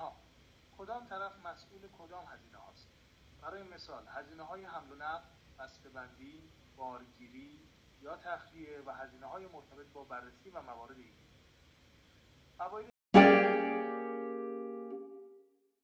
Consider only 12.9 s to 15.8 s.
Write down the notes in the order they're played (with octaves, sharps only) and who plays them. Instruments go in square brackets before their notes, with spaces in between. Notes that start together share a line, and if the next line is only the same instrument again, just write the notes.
[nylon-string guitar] A#3 C#4 G4 G#4 D5 G5